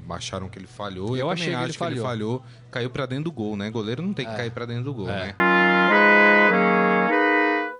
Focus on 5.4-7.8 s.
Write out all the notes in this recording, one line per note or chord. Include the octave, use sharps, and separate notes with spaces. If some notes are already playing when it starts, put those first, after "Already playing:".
Already playing: D#3 F#3 C#4 F4
F3 G#3 D#4 G#4 B4
D#3 F#3 A#3 C#4 G#4
A#3 D#4 G#4 B4